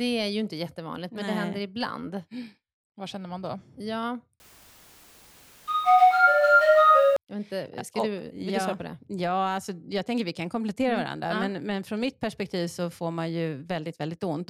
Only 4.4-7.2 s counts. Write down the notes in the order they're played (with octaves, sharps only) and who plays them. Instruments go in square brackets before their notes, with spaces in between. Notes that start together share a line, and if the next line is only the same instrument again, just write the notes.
[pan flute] D#6
F#5
F#5
F6
D5
F6
D#5
D#6
C#5